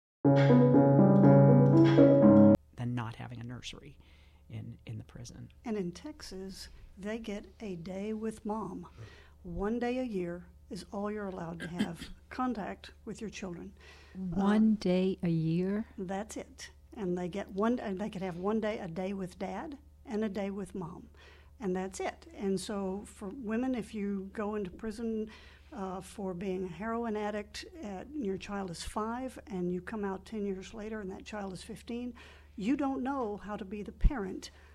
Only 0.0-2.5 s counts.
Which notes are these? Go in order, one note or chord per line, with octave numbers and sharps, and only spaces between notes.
C#3
B3
C#3
G3
C#3
B3
E4
C#4
G#2